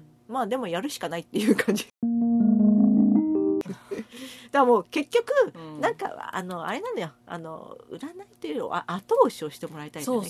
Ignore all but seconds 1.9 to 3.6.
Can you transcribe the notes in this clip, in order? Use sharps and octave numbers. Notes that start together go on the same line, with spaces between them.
A#3
A#3
G#3
G#3
C4
D4
D#4
G4